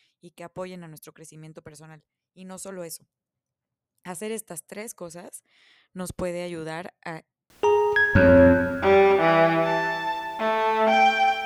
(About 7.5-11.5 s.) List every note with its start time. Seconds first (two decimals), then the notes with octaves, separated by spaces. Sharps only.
7.63 G#4 A#5
7.96 G#6
8.15 F2 C#5
8.82 G3
9.18 E3
9.63 A5
10.39 A3
10.90 G5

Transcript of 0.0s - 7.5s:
y que apoyen a nuestro crecimiento personal. Y no solo eso. Hacer estas tres cosas nos puede ayudar a